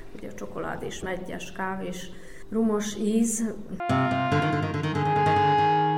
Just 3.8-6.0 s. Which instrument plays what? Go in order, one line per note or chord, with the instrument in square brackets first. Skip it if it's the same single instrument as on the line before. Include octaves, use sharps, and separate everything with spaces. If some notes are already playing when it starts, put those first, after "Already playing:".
Already playing: [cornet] F4
[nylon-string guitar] C3
C3
D3
D#3
D3
D#3
D3
D#3
[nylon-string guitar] D3 [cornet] G#4
[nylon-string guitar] D#3
D3
D#3
D3
D#3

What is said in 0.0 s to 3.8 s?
ugye a csokolád és megyes kávés rumos íz,